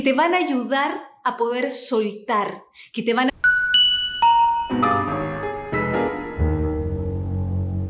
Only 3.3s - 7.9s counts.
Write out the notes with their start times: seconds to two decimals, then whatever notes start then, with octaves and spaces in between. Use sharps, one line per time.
3.44 F#6
3.74 F#7
4.22 A#5
4.70 G#2 B2 B3 C4
4.82 G2 G#4 F5 D6 D#6 A6
5.08 G#1 C#5
5.43 G#4
5.72 F1 G#3 B4 E6 B6
5.93 B3 D4 F4 G#4 A#4
6.38 D#2
6.75 F#1